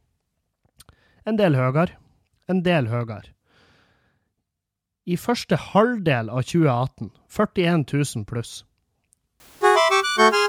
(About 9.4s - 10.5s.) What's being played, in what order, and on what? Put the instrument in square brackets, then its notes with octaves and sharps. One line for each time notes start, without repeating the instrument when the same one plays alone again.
[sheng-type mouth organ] F#4 G#4
E5 B5 C6 D6
G4 C#6 D6 E6
D6 F#6
A3 F#4 A4 C#6 G6
G#4 G#5 C6 F6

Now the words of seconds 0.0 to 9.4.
En del høyere. En del høyere. I første halvdel av 2018 41 000 pluss.